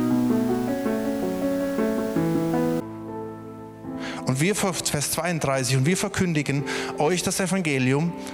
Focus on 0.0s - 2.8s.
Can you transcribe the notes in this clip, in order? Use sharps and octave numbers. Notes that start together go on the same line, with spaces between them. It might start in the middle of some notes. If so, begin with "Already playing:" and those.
Already playing: B2 D#4
B2
A3
F#4
C#4
A3
C#4
F#3
C#4
C#4
A3
A3
E3
E3
B3